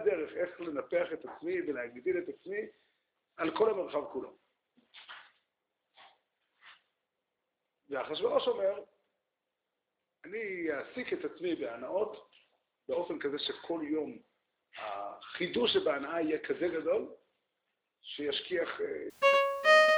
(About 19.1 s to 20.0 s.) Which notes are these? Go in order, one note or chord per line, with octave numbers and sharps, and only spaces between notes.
C#5
D#5